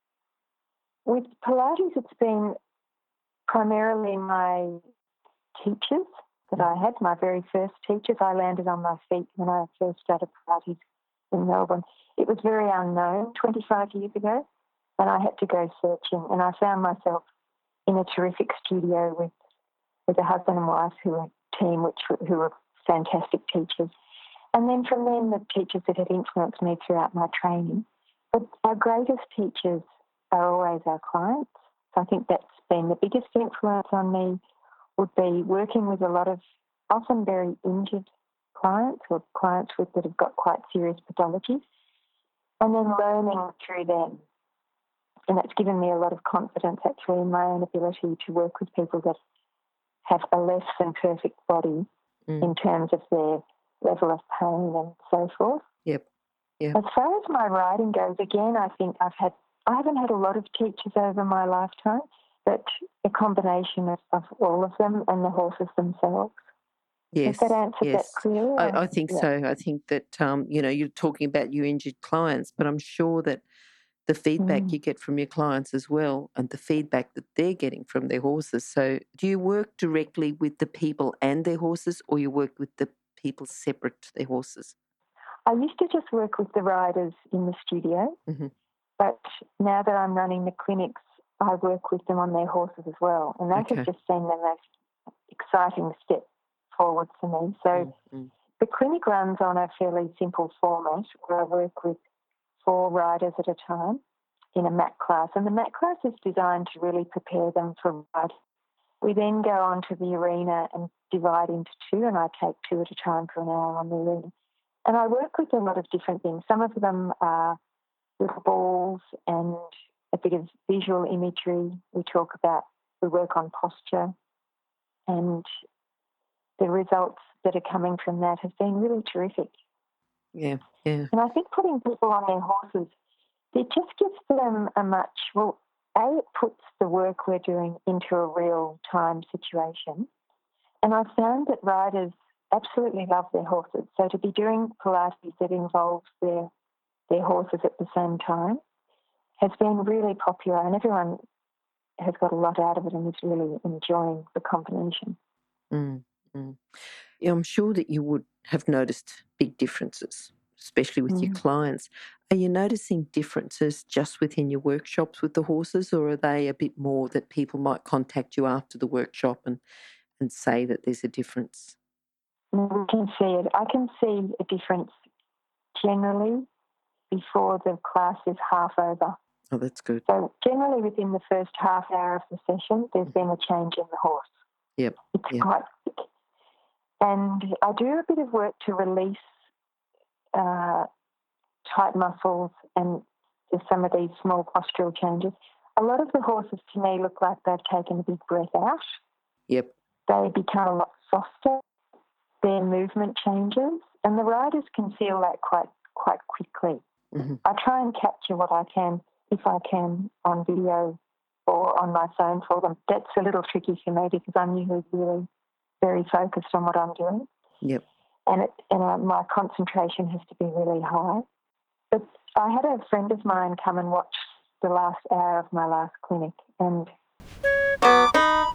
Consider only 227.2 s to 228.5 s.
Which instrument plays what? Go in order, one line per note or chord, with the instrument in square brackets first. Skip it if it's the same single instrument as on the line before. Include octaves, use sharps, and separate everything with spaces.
[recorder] C#5
[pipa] F#3 B3 [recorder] D6
[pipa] D#4 [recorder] B5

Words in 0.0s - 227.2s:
with Pilates, it's been primarily my teachers that I had, my very first teachers. I landed on my feet when I first started Pilates in Melbourne. It was very unknown 25 years ago, and I had to go searching. And I found myself in a terrific studio with with a husband and wife who were a team, which who were fantastic teachers. And then from them, the teachers that had influenced me throughout my training. But our greatest teachers are always our clients. So I think that's been the biggest influence on me would be working with a lot of often very injured clients or clients with, that have got quite serious pathologies and then learning through them. And that's given me a lot of confidence actually in my own ability to work with people that have a less than perfect body Mm. in terms of their level of pain and so forth. Yep. Yep. As far as my writing goes, again, I think I've had, I haven't had a lot of teachers over my lifetime, but a combination of, of all of them and the horses themselves. Yes. Has that answered yes. that clearly? I, I think Yeah. so. I think that um, you know you're talking about your injured clients, but I'm sure that the feedback Mm. you get from your clients as well, and the feedback that they're getting from their horses. So, do you work directly with the people and their horses, or you work with the people separate to their horses? I used to just work with the riders in the studio, Mhm. but now that I'm running the clinics, I work with them on their horses as well. And that Okay. has just been the most exciting step forward for me. So Mm, mm. the clinic runs on a fairly simple format where I work with four riders at a time in a mat class. And the mat class is designed to really prepare them for riding. We then go on to the arena and divide into two, and I take two at a time for an hour on the arena. And I work with a lot of different things. Some of them are little balls and a bit of visual imagery. We talk about, we work on posture, and the results that are coming from that have been really terrific. Yeah, yeah, And I think putting people on their horses, it just gives them a much, well, A, it puts the work we're doing into a real time situation. And I've found that riders absolutely love their horses. So to be doing Pilates that involves their, their horses at the same time has been really popular and everyone has got a lot out of it and is really enjoying the combination. Mm, mm. Yeah, I'm sure that you would have noticed big differences, especially with your Mm. clients. Are you noticing differences just within your workshops with the horses, or are they a bit more that people might contact you after the workshop and, and say that there's a difference? We can see it. I can see a difference generally before the class is half over. Oh, that's good. So generally within the first half hour of the session, there's been a change in the horse. Yep, It's yep. quite quick. And I do a bit of work to release uh, tight muscles and just some of these small postural changes. A lot of the horses to me look like they've taken a big breath out. Yep. They become a lot softer. Their movement changes, and the riders can feel that quite quite quickly. Mm-hmm. I try and capture what I can, if I can, on video or on my phone for them. That's a little tricky for me because I'm usually really very focused on what I'm doing. Yep. And it, and uh, my concentration has to be really high. But I had a friend of mine come and watch the last hour of my last clinic, and